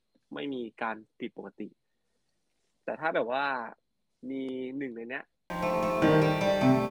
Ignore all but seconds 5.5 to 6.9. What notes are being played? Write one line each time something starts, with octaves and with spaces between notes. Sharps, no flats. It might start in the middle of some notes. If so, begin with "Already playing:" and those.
Already playing: F3 D#4 G4
A3
A3
D#3 G3
G3
G3
C3 A3